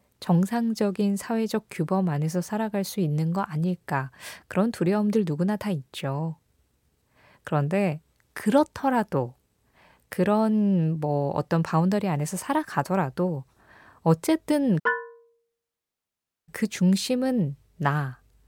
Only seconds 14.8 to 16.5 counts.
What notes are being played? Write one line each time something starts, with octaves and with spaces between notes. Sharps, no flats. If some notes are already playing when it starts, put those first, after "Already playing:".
A#4 B5 C6 F#6 A6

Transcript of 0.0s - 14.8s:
정상적인 사회적 규범 안에서 살아갈 수 있는 거 아닐까. 그런 두려움들 누구나 다 있죠. 그런데 그렇더라도 그런 뭐 어떤 boundary 안에서 살아가더라도 어쨌든